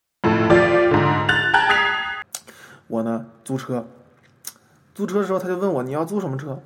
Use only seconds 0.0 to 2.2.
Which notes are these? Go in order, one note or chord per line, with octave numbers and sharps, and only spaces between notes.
F2 A2 A4
F3 F4 G4 D5
G#2 D3
F#6 A6 F7
G5 A5 A#5 F#6 G#6
D#6 G#6 B6 C7 F7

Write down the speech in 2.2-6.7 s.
我呢租车，租车的时候他就问我你要租什么车？